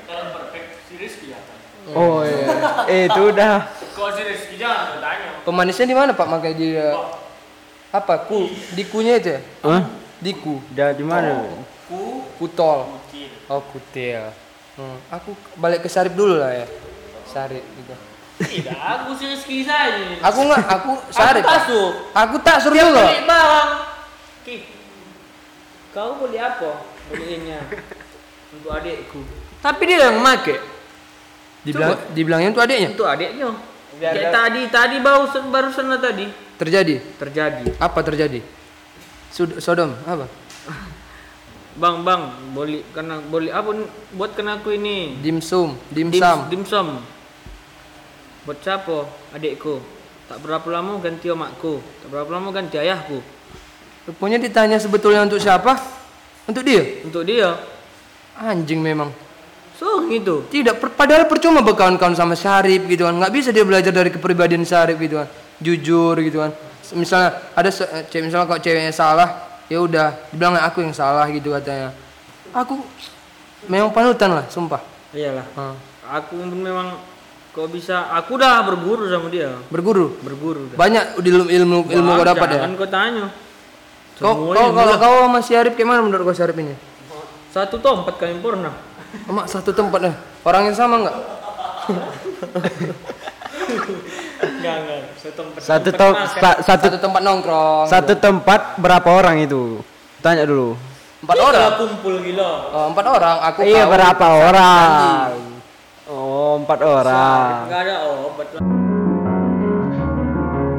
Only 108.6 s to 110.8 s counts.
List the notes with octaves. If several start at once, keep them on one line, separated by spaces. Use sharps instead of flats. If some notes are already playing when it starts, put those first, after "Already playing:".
Already playing: F#2 F3
B3
G#3
F3
F#2
B3
G#3
C#3
D#2
B3
F3
C#3